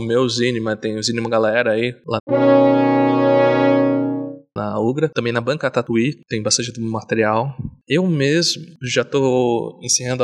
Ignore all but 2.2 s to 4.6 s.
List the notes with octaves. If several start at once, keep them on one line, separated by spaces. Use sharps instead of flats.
B2 D#3 C#4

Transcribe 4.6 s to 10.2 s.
na Ugra, também na banca Tatuí, tem bastante material. Eu mesmo já tô encerrando